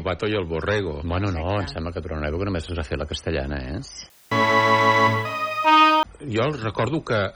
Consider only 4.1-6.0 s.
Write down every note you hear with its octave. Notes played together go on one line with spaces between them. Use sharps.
A2 C#4 B5
D#5
D#4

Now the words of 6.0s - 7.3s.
Jo recordo que,